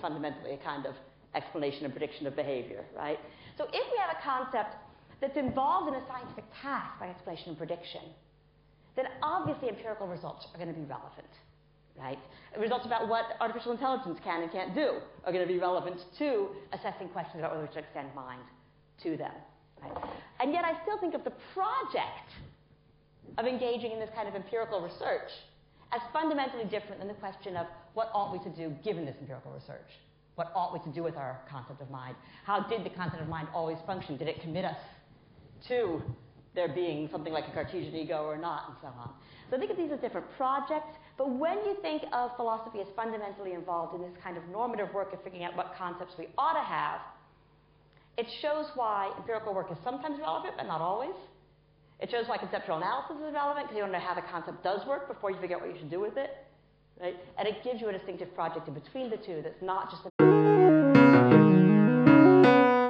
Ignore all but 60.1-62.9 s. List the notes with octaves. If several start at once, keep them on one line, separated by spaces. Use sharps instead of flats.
D#3 F#4
G#4
G#4
F#4
D#4
C#4
C#3 B3
B2 B3
D#3 G#3
F#3
G#3
B3
C#3 D#4
F#4
B3 C#4